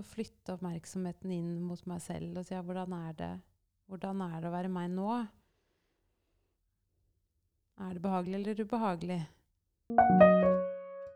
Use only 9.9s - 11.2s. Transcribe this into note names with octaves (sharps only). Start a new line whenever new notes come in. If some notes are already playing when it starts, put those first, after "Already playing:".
Already playing: A#3
F#5
F#3
D#5
C#5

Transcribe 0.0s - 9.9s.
Å flytte oppmerksomheten inn mot meg selv og si ja, hvordan er det hvordan er det å være meg nå? Er det behagelig eller ubehagelig?